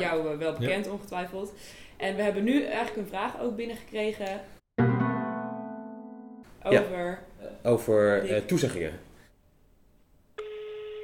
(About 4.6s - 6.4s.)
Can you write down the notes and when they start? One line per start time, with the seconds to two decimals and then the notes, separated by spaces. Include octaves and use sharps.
4.78 B2 G3 A#3 B3
4.89 C4
4.99 A3 B3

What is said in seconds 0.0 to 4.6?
Jou wel bekend ongetwijfeld. En we hebben nu eigenlijk een vraag ook binnengekregen